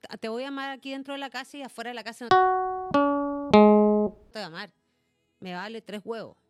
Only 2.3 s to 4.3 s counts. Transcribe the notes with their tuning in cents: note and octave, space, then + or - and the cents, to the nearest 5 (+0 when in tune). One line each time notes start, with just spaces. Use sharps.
F#4 +10
C#4 +45
G#3 +20